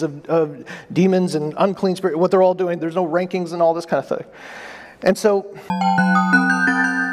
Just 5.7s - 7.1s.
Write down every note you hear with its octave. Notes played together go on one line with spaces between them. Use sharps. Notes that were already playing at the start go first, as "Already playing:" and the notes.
Already playing: F#3 A5
G5
F#3 F#6
D#6
C4 F#6
G6
C4 A6
G6